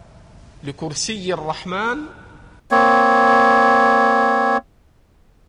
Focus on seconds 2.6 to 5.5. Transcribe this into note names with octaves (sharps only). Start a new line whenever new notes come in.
A#3 C4 C#5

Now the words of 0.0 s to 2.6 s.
لكرسي الرحمن